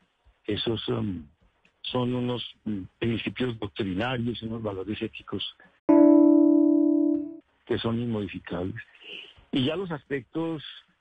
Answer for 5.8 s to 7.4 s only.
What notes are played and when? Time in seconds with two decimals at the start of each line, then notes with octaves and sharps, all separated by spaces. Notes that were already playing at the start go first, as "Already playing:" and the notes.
5.89 D4 E4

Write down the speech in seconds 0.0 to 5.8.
Esos um, son unos mm, principios doctrinarios, unos valores éticos